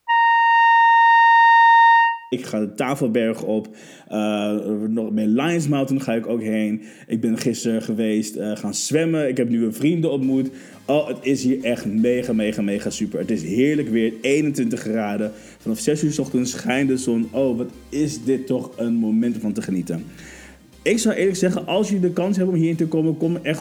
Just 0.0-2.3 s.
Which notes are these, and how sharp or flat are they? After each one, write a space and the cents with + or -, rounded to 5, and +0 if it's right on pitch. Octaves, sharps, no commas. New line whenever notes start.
A#5 -15